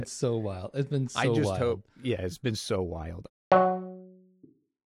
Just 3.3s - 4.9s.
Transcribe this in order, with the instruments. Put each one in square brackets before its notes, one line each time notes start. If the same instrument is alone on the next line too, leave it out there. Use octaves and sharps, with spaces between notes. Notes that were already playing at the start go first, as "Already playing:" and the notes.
[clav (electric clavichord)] F#3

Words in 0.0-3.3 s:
It's so wild. It's been so wild. I just wild. hope, yeah, it's been so wild.